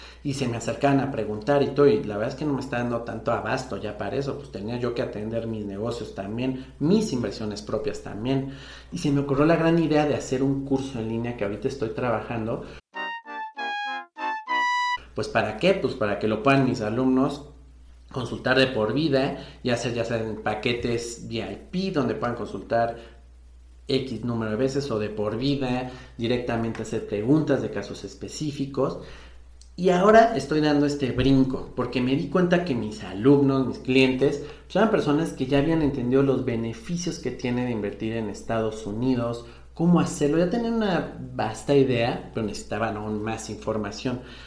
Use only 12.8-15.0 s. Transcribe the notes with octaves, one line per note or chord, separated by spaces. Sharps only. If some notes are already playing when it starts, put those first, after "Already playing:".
G3 C4 D#4 F#4 A#5
A#3 D4 G4 A5
A#3 C#4 E4 G4 G#5
C4 F4
C4 D#4 F#4 A5
B3 D#4 F#4 B5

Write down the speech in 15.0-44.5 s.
pues para qué, pues para que lo puedan mis alumnos consultar de por vida y hacer ya sea paquetes VIP donde puedan consultar X número de veces o de por vida, directamente hacer preguntas de casos específicos. Y ahora estoy dando este brinco porque me di cuenta que mis alumnos, mis clientes, eran personas que ya habían entendido los beneficios que tiene de invertir en Estados Unidos, cómo hacerlo. Ya tenían una vasta idea, pero necesitaban aún más información.